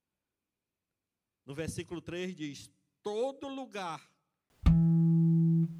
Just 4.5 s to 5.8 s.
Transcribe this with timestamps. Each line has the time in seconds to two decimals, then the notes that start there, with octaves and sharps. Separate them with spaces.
4.66 E3